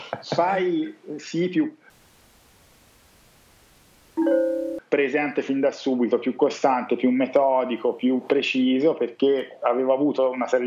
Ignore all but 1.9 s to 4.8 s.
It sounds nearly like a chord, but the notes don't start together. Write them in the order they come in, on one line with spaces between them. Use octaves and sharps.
E4 D4 C#5 C5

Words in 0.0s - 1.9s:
fai sì più